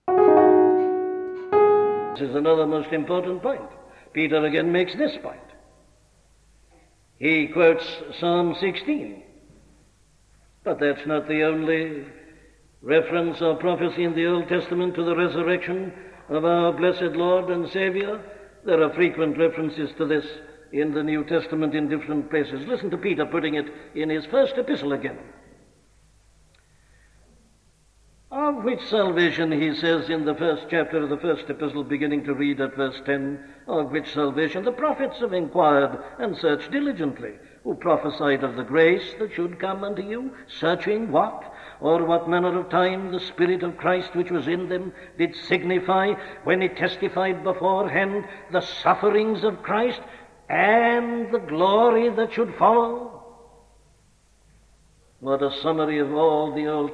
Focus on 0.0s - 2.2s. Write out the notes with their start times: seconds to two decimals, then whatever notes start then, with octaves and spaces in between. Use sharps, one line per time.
0.08 F#4
0.18 G#4
0.28 D#4
0.37 F#4
1.52 G#4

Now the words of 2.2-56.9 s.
is another most important point. Peter again makes this point. He quotes Psalm 16. But that's not the only reference or prophecy in the Old Testament to the resurrection of our blessed Lord and Savior. There are frequent references to this in the New Testament in different places. Listen to Peter putting it in his first epistle again. Of which salvation, he says in the first chapter of the first epistle, beginning to read at verse 10, of which salvation the prophets have inquired and searched diligently, who prophesied of the grace that should come unto you, searching what? Or what manner of time the Spirit of Christ which was in them did signify when he testified beforehand the sufferings of Christ and the glory that should follow? What a summary of all the Old